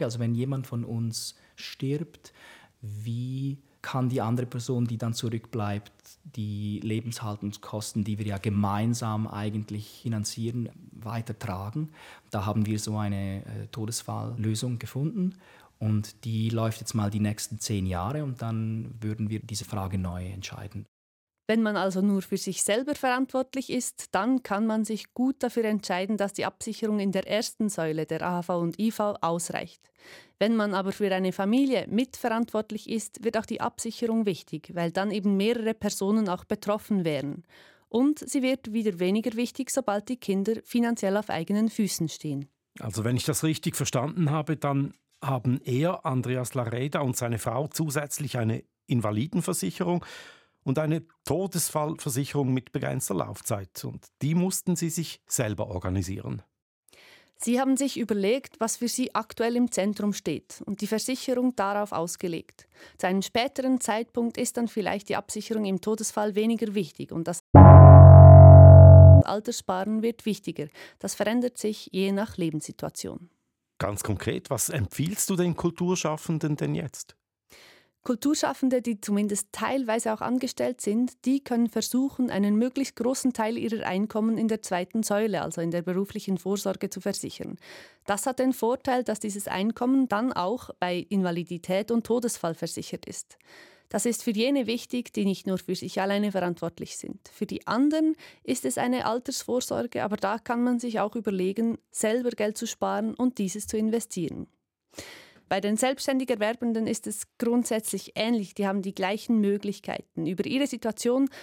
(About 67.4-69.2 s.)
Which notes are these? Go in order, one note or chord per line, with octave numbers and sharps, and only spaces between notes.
F#2 C#3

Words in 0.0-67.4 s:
Also wenn jemand von uns stirbt, wie kann die andere Person, die dann zurückbleibt, die Lebenshaltungskosten, die wir ja gemeinsam eigentlich finanzieren, weitertragen. Da haben wir so eine äh, Todesfalllösung gefunden und die läuft jetzt mal die nächsten zehn Jahre und dann würden wir diese Frage neu entscheiden. Wenn man also nur für sich selber verantwortlich ist, dann kann man sich gut dafür entscheiden, dass die Absicherung in der ersten Säule der AHV und IV ausreicht. Wenn man aber für eine Familie mitverantwortlich ist, wird auch die Absicherung wichtig, weil dann eben mehrere Personen auch betroffen wären. Und sie wird wieder weniger wichtig, sobald die Kinder finanziell auf eigenen Füßen stehen. Also wenn ich das richtig verstanden habe, dann haben er, Andreas Lareda und seine Frau zusätzlich eine Invalidenversicherung und eine Todesfallversicherung mit begrenzter Laufzeit. Und die mussten sie sich selber organisieren. Sie haben sich überlegt, was für Sie aktuell im Zentrum steht und die Versicherung darauf ausgelegt. Zu einem späteren Zeitpunkt ist dann vielleicht die Absicherung im Todesfall weniger wichtig und das